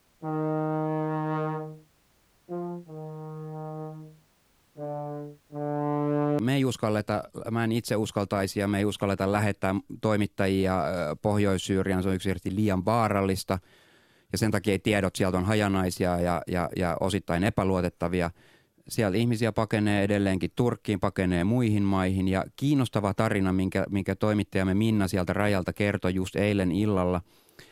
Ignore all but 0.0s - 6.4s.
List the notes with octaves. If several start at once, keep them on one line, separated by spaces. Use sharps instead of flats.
D#3
F3
D#3
D3
D3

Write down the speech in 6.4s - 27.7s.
Me ei uskalleta, mä en itse uskaltaisi ja me ei uskalleta lähettää toimittajia Pohjois-Syyriaan. Se on yksinkertaisesti liian vaarallista ja sen takia tiedot sieltä on hajanaisia ja, ja, ja osittain epäluotettavia– siellä ihmisiä pakenee edelleenkin Turkkiin, pakenee muihin maihin. Ja kiinnostava tarina, minkä, minkä toimittajamme Minna sieltä rajalta kertoi just eilen illalla,